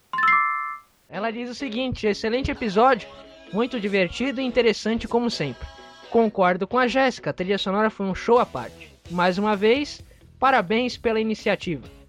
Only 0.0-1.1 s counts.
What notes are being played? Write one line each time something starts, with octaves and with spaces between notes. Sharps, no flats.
C6 D6 E6 A6 C7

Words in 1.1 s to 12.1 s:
Ela diz o seguinte: excelente episódio, muito divertido e interessante como sempre. Concordo com a Jéssica, a trilha sonora foi um show à parte. Mais uma vez, parabéns pela iniciativa.